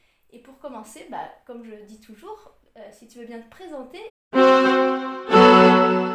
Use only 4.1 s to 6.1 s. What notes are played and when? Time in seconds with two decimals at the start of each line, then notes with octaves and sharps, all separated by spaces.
4.34 C4 F#4 C5
5.31 F#3 B3 F#4 A4